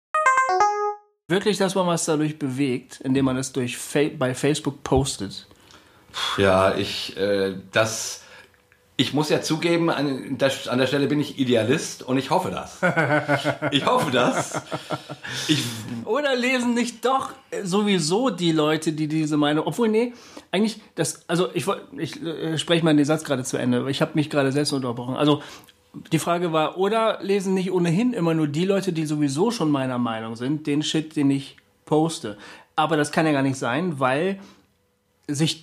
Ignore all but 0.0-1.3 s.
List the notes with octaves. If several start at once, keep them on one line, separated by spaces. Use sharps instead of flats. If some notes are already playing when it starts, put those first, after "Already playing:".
D#5
C5
C5
F#4
G#4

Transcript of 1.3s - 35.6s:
wirklich, dass man was dadurch bewegt, indem man es durch Fa bei Facebook postet? Ja, ich, äh, das, ich muss ja zugeben, an der, an der Stelle bin ich Idealist und ich hoffe das. Ich hoffe das. Ich, Oder lesen nicht doch sowieso die Leute, die diese Meinung, obwohl nee, eigentlich das, also ich wollte, ich äh, spreche mal den Satz gerade zu Ende, ich habe mich gerade selbst unterbrochen. Also die Frage war, oder lesen nicht ohnehin immer nur die Leute, die sowieso schon meiner Meinung sind, den Shit, den ich poste. Aber das kann ja gar nicht sein, weil sich